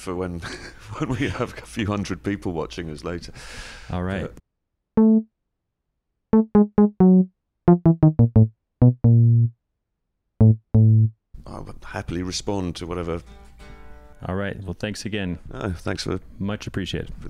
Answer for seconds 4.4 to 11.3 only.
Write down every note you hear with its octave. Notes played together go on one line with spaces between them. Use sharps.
A3
A3
G#3
G#3
F#3
F3
E3
D#3
A#2
A2
B2
A#2
A2
A2